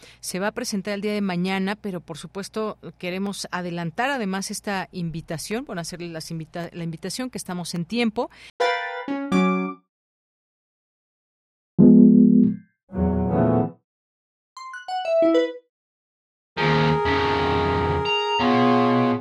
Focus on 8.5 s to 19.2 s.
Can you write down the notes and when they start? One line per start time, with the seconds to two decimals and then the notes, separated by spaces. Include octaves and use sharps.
8.60 A#4 B4 F5 G5 B5 A6
9.08 C#4
9.32 F#3 C#4 D6
11.79 F3 G#3 B3
12.91 E2 A#2 F#3
13.27 A#2 C#3 E3 F3 A3 B3
14.57 C6
14.73 F#6
14.88 F#5
15.05 E5
15.22 E4
15.34 B4
16.57 D#2 F3 G#4 A#4
17.05 F2 C#3
18.05 A#5
18.40 B2 F4 G#4 C#5